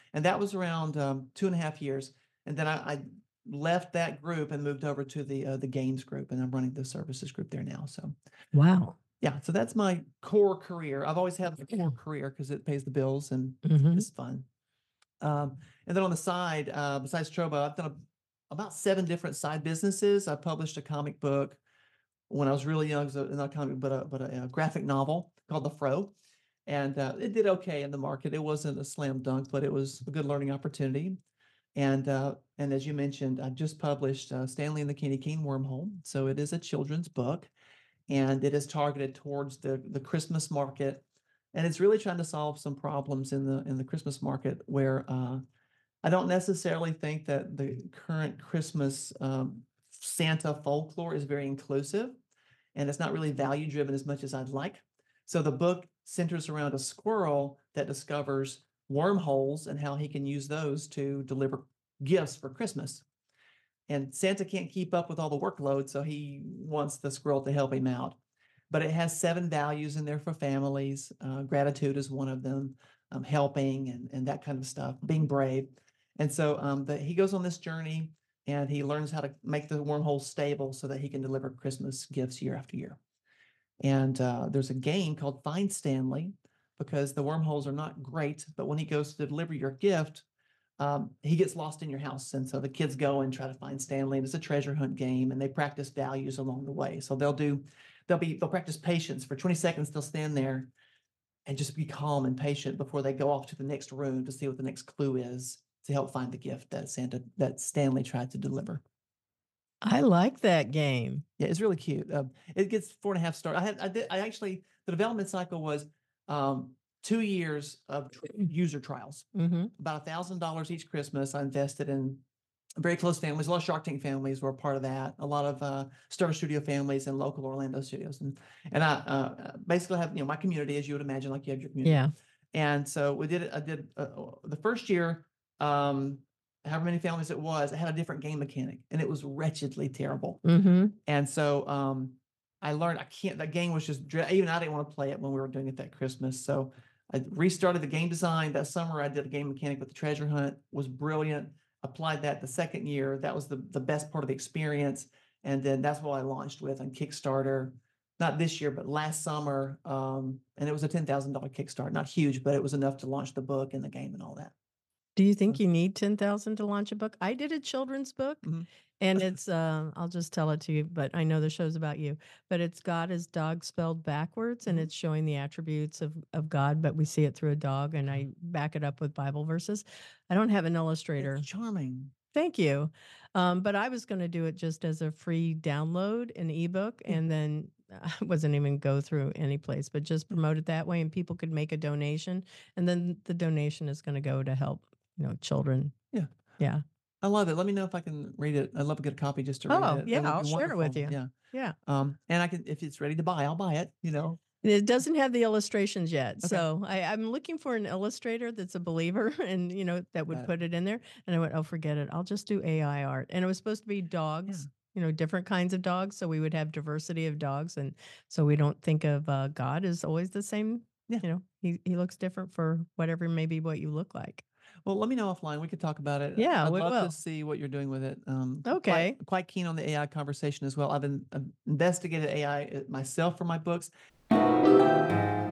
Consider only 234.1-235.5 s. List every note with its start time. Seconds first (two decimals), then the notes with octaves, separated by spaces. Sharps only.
234.31 B2 F3 A3 D#4 F#4 A#4 E5
234.63 C3 D#4 G4 B4 E6
234.79 D#2 F4 E5 G5 G6
235.10 G#2 F3